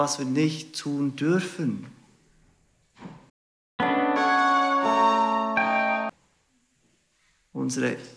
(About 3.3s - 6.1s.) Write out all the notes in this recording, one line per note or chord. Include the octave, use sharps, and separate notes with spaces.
B3 C#4 D4 A4 D#5
A4 C#5 F#5
A3 A#5 D6
D#4 G5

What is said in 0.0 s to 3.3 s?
was wir nicht tun dürfen.